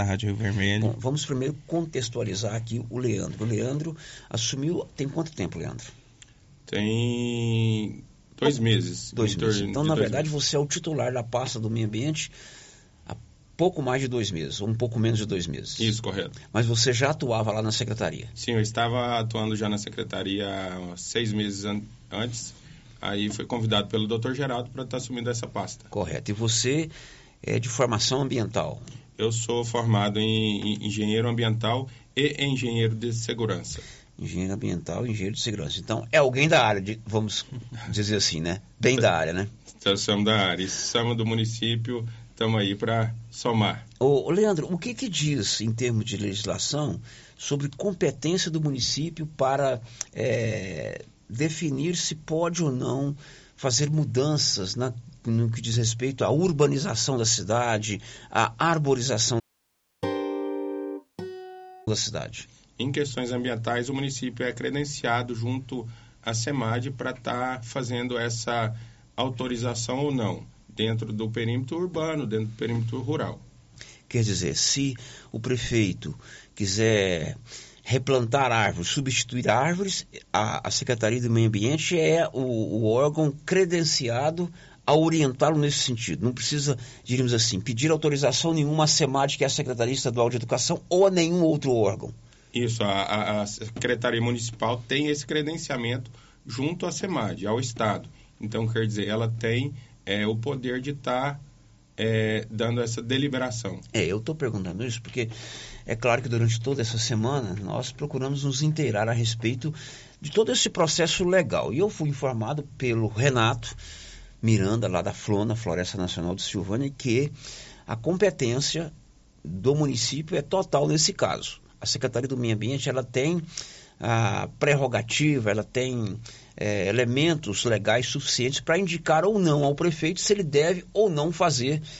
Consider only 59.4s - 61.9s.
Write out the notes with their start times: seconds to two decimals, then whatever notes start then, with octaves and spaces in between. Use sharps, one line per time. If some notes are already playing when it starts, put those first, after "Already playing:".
60.03 D4 G4 A#4 C5
61.19 F#4